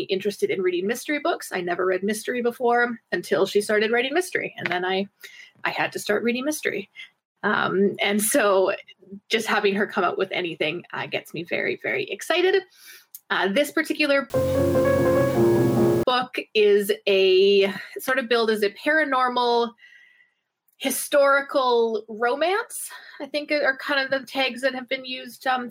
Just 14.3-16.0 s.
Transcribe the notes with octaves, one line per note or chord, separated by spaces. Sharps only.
F#1 C5
F#2 F3 C#5
F#1 C5
C#5
F#2 F3
C5
C2 C#5
A#2 F3 G#3
C2
A#2 F3 G#3